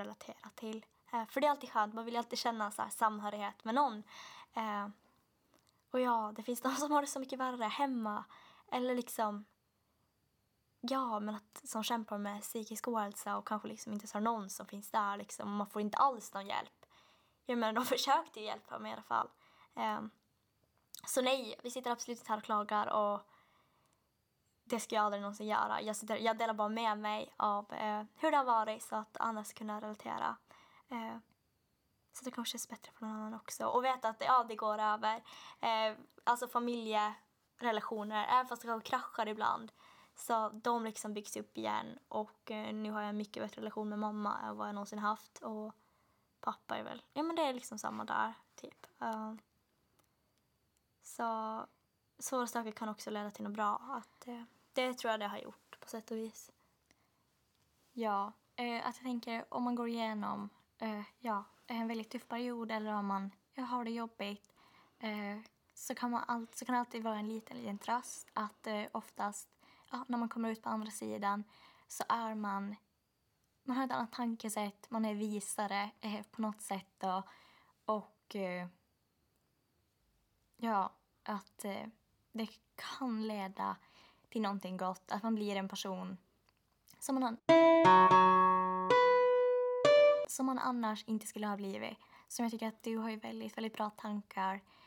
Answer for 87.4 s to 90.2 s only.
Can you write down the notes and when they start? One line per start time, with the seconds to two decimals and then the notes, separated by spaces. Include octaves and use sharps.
87.49 E4
87.85 F#3
88.11 F#3
88.90 B4
89.85 D5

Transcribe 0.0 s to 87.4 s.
relatera till. Eh, för det är alltid skönt, man vill alltid känna så här, samhörighet med någon. Eh, och ja, det finns de som har det så mycket värre hemma. Eller liksom, ja, men att, som kämpar med psykisk ohälsa och kanske liksom inte har någon som finns där. Liksom, man får inte alls någon hjälp. Jag menar, de försökte ju hjälpa mig i alla fall. Eh, så nej, vi sitter absolut inte här och klagar. och det ska jag aldrig någonsin göra. Jag, sitter, jag delar bara med mig av eh, hur det har varit så att andra ska kunna relatera. Eh, så det kanske känns bättre för någon annan också. Och veta att ja, det går över. Eh, alltså familjerelationer, även fast det kanske kraschar ibland. Så de liksom byggs upp igen och eh, nu har jag en mycket bättre relation med mamma än vad jag någonsin haft. Och pappa är väl, ja men det är liksom samma där, typ. Uh, så svåra saker kan också leda till något bra. Att, eh, det tror jag det har gjort på sätt och vis. Ja, eh, att jag tänker om man går igenom Eh, ja, en väldigt tuff period eller om man har det jobbigt eh, så, kan man all, så kan det alltid vara en liten, liten tröst att eh, oftast ja, när man kommer ut på andra sidan så är man man har ett annat tankesätt, man är visare eh, på något sätt och, och eh, ja, att eh, det kan leda till någonting gott. Att man blir en person som man,